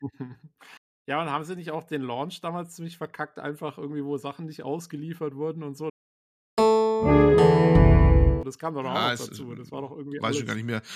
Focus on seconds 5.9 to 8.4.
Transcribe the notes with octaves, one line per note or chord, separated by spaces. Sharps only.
A3
D2 D4 G#4
E2 D3 E3
F#1 C2